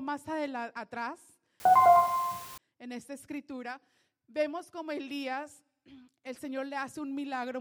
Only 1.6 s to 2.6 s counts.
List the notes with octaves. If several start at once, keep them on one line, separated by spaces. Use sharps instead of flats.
F#5
C6
F5
C6